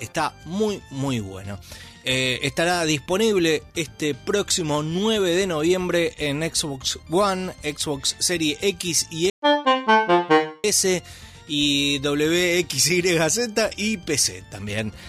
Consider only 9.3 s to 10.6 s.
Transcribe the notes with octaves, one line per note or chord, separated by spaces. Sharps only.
D4
C4
A3
F3
D#3